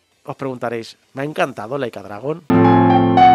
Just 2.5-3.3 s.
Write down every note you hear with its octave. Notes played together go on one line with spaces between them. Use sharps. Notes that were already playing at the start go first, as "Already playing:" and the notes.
Already playing: A2 F3 A3 C4
G#5
G5
F#5